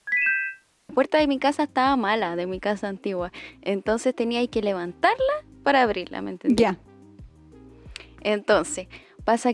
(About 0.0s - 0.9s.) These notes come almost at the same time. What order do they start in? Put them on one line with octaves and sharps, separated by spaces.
G#6 B6 D#7 E7 G6